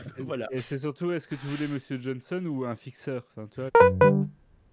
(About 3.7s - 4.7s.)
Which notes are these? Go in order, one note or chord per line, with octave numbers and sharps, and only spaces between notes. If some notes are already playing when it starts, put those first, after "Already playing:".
A#4
F#2 B4
D3 G3 B4